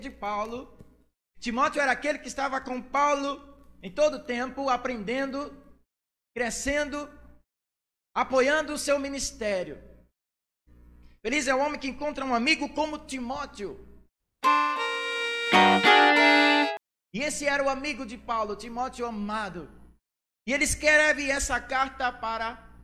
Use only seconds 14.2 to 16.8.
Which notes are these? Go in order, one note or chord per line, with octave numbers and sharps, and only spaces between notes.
D4 C5
A#4
G2 F#4 D#5 A#5
D4 F#4 G#4 F5
G#4 A#4 E5